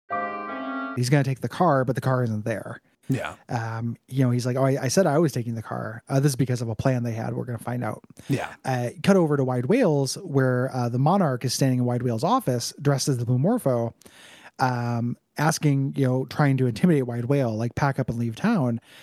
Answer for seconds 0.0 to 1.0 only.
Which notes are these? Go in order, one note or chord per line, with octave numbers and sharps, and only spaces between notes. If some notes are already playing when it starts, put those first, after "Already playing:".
G#2 G#3 G4 F5 D6
A3 C4 C#4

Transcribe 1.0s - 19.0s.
He's going to take the car, but the car isn't there. Yeah. Um, you know, he's like, "Oh, I, I said I was taking the car. Uh, this is because of a plan they had. We're going to find out." Yeah. Uh, cut over to Wide Whale's, where uh, the Monarch is standing in Wide Whale's office, dressed as the Blue Morpho, um, asking, you know, trying to intimidate Wide Whale, like pack up and leave town.